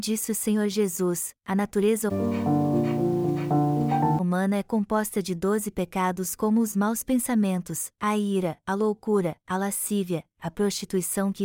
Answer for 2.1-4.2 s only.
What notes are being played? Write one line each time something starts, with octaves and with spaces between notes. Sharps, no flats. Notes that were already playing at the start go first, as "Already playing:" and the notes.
Already playing: G2 D5
A#3
D3
A#2
F3
D3
D3
A#3
G5
D#3 A5